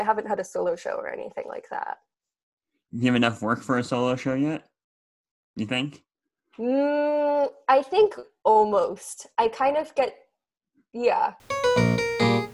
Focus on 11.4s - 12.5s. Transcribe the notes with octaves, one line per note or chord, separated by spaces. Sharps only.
C#5
B4
A#1 A#4
A#4
A#2 G3 G#4